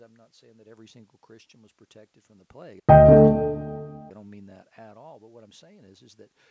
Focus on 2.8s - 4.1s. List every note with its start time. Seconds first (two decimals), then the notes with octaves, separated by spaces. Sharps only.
2.89 D2 D#5 G5
3.08 D3 A3